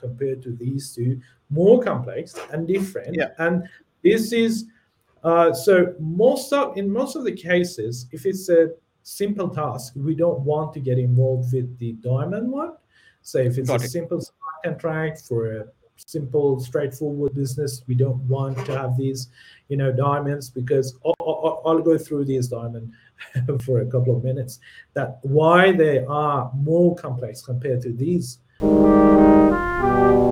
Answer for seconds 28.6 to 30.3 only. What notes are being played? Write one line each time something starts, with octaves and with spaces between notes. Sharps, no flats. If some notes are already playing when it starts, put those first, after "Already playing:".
Already playing: G#2 D#3 G3
G4
D#4
F4
B2 G3 G4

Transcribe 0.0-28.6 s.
compared to these two more complex and different Yeah. and this is uh, so most of in most of the cases if it's a simple task we don't want to get involved with the diamond one so if it's Got a it. simple smart contract for a simple straightforward business we don't want to have these you know diamonds because I'll, I'll, go through these diamond for a couple of minutes that why they are more complex compared to these